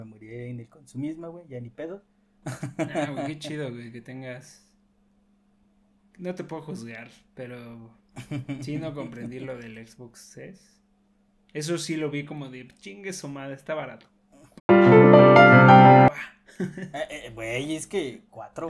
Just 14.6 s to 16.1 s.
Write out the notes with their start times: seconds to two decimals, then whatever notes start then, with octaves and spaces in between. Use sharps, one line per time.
14.69 G3 F4
14.86 C3
14.92 A4
15.03 D4
15.13 D5
15.19 G3
15.36 G3 F5
15.52 C3
15.68 G3 G5
15.85 G3